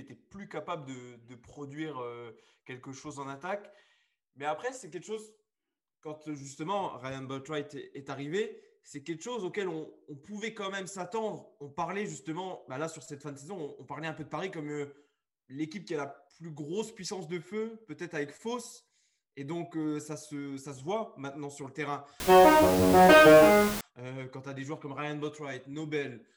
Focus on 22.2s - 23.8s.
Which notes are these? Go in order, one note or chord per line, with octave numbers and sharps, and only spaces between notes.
F#3
D#4
F#2
F#2
F#3
D#4
D#3
G#3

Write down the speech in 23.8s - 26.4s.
Euh, quand tu as des joueurs comme Ryan Botwright, Nobel,